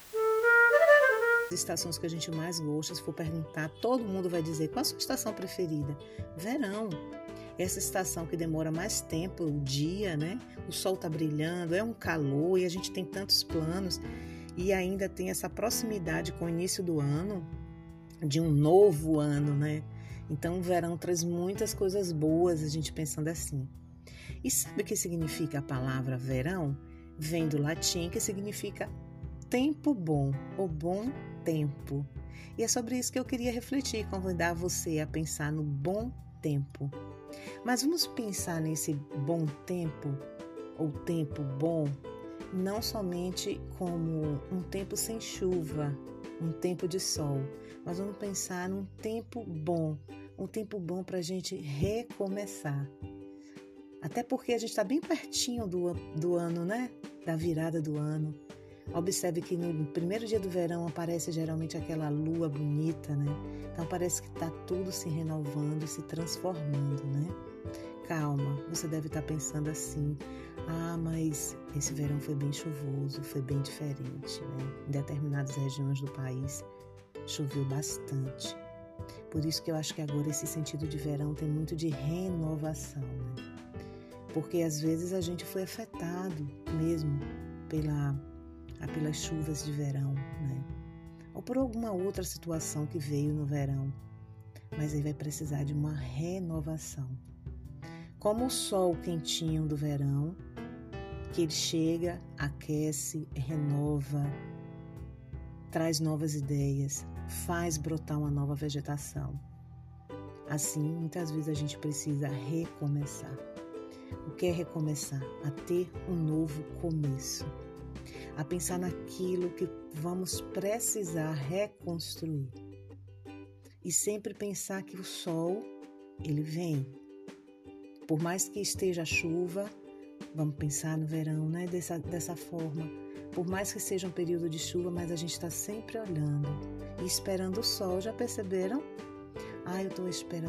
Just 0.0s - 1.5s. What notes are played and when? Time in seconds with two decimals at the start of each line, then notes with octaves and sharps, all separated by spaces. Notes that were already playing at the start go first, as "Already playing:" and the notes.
0.14 A4
0.42 A#4
0.72 D5
0.80 E5
0.87 D5
1.02 C5
1.10 A4
1.20 A#4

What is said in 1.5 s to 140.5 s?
estações que a gente mais gosta. Se for perguntar, todo mundo vai dizer qual a sua estação preferida. Verão. Essa estação que demora mais tempo, o dia, né? O sol tá brilhando, é um calor e a gente tem tantos planos e ainda tem essa proximidade com o início do ano, de um novo ano, né? Então o verão traz muitas coisas boas, a gente pensando assim. E sabe o que significa a palavra verão? Vem do latim que significa tempo bom, ou bom tempo. E é sobre isso que eu queria refletir, convidar você a pensar no bom tempo. Mas vamos pensar nesse bom tempo, ou tempo bom, não somente como um tempo sem chuva, um tempo de sol, mas vamos pensar num tempo bom, um tempo bom para a gente recomeçar. Até porque a gente está bem pertinho do, do ano, né? Da virada do ano. Observe que no primeiro dia do verão aparece geralmente aquela lua bonita, né? Então parece que está tudo se renovando, se transformando, né? Calma, você deve estar tá pensando assim: ah, mas esse verão foi bem chuvoso, foi bem diferente, né? Em determinadas regiões do país choveu bastante. Por isso que eu acho que agora esse sentido de verão tem muito de renovação, né? Porque às vezes a gente foi afetado mesmo pela pelas chuvas de verão, né? Ou por alguma outra situação que veio no verão. Mas aí vai precisar de uma renovação. Como o sol quentinho do verão, que ele chega, aquece, renova, traz novas ideias, faz brotar uma nova vegetação. Assim, muitas vezes a gente precisa recomeçar. O que é recomeçar? A ter um novo começo a pensar naquilo que vamos precisar reconstruir. E sempre pensar que o sol, ele vem. Por mais que esteja chuva, vamos pensar no verão, né? Dessa, dessa forma. Por mais que seja um período de chuva, mas a gente está sempre olhando e esperando o sol. Já perceberam? Ah, eu estou à espera